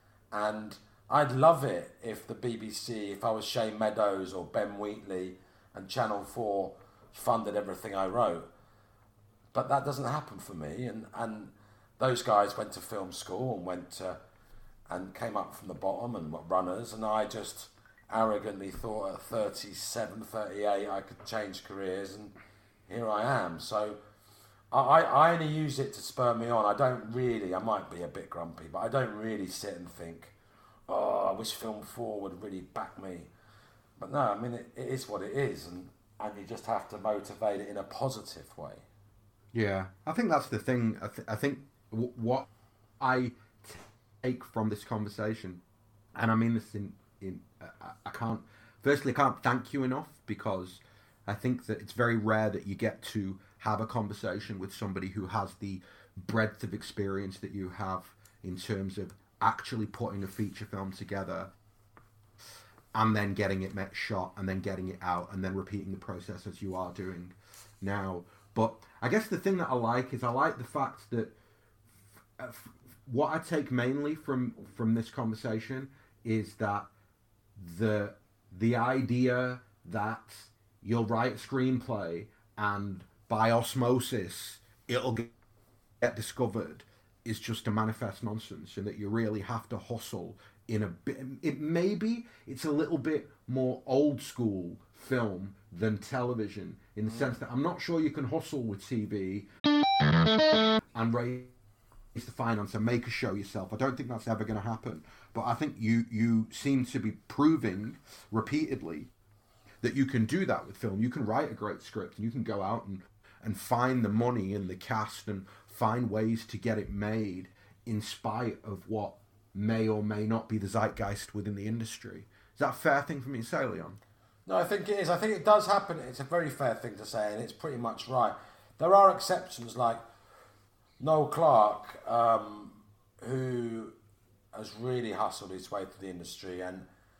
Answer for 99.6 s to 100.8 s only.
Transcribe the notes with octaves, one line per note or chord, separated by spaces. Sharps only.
D4
G5
D2
E2
A3
D#4
A3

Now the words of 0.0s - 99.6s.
And I'd love it if the BBC, if I was Shane Meadows or Ben Wheatley and Channel 4 funded everything I wrote. But that doesn't happen for me. And, and those guys went to film school and went to, and came up from the bottom and were runners. And I just arrogantly thought at 37, 38 I could change careers. And here I am. So I, I only use it to spur me on. I don't really, I might be a bit grumpy, but I don't really sit and think, oh, I wish Film 4 would really back me. But no, I mean, it, it is what it is, and, and you just have to motivate it in a positive way. Yeah, I think that's the thing. I, th- I think w- what I take from this conversation and I mean this in in I, I can't. Firstly, I can't thank you enough because I think that it's very rare that you get to have a conversation with somebody who has the breadth of experience that you have in terms of actually putting a feature film together and then getting it met shot and then getting it out and then repeating the process as you are doing now. But I guess the thing that I like is I like the fact that uh, what I take mainly from from this conversation is that the the idea that you'll write a screenplay and by osmosis it'll get, get discovered is just a manifest nonsense and that you really have to hustle in a bit it maybe it's a little bit more old school film than television in the mm. sense that I'm not sure you can hustle with TV